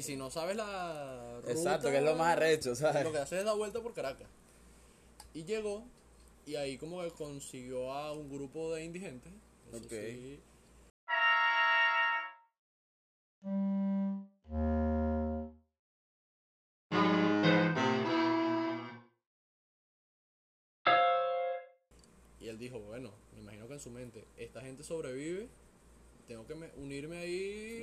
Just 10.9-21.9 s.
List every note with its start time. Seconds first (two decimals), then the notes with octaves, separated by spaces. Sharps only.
11.10 E4 C#5 E5 F5 A#5
13.45 G3
14.47 D#2
16.92 G#2 F3 G3
17.43 E3 B4 C5
17.75 A2 C3
18.05 A#2 E4
20.87 C5 C#5 F5 E6